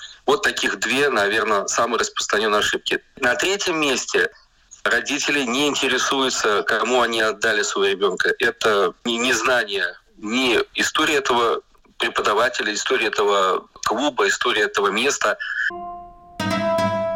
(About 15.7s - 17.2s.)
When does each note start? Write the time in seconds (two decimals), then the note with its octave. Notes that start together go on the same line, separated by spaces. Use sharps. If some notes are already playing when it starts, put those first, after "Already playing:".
Already playing: F4
16.40 D#4
16.51 E4
16.78 E4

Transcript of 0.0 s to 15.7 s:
Вот таких две, наверное, самые распространенные ошибки. На третьем месте родители не интересуются, кому они отдали своего ребенка. Это не незнание ни истории этого преподавателя, история этого клуба, история этого места.